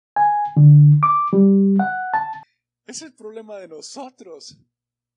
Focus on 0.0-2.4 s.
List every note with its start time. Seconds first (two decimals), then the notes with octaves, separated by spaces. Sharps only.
0.16 G#5
0.57 D3
1.03 D6
1.33 G3
1.80 F#5
2.14 A5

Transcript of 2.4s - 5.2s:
Ese es problema de nosotros.